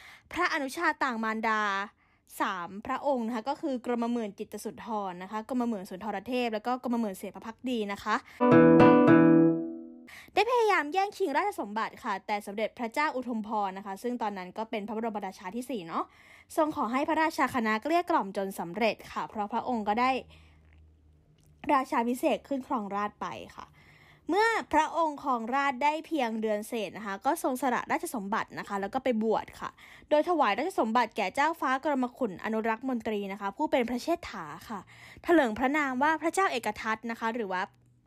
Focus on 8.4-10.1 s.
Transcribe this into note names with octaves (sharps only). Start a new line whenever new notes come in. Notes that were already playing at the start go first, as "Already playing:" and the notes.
Already playing: B3 D4
E3
B3 D4
E3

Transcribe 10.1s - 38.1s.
ได้พยายามแย่งชิงราชสมบัติค่ะ แต่สมเด็จพระเจ้าอุทุมพรนะคะ ซึ่งตอนนั้นก็เป็นพระบรมราชาที่สี่เนาะทรงขอให้พระราชาคณะเกลี้ยกล่อมจนสำเร็จค่ะ เพราะพระองค์ก็ได้ราชาพิเศษขึ้นครองราชไปค่ะเมื่อพระองค์ของราชได้เพียงเดือนเศษนะคะ ก็ทรงสละราชสมบัตินะคะ แล้วก็ไปบวชค่ะโดยถวายราชสมบัติแก่เจ้าฟ้ากรมขุนอนุรักษ์มนตรีนะคะ ผู้เป็นพระเชษฐาค่ะถลิงพระนามว่าพระเจ้าเอกทัตนะคะ หรือว่า